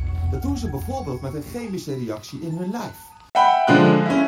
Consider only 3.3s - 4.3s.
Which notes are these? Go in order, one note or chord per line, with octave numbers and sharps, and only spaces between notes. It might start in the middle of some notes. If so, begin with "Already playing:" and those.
E5 F#5 G5 B5
D3 F3 G#3 F#6
C#4 E4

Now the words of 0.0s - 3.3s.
Dat doen ze bijvoorbeeld met een chemische reactie in hun lijf.